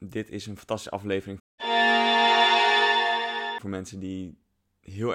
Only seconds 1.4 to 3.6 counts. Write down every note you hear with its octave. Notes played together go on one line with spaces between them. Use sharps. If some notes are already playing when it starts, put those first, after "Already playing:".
A#3 F#4 G#4 A#5 A6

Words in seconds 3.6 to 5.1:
voor mensen die heel